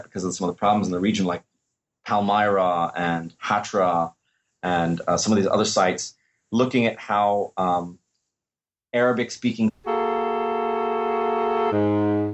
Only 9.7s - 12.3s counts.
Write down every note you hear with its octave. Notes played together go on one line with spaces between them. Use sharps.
A#3 F#4 G#4 A4
G#2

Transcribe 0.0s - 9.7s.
because of some of the problems in the region, like Palmyra and Hatra, and uh, some of these other sites, looking at how um, Arabic-speaking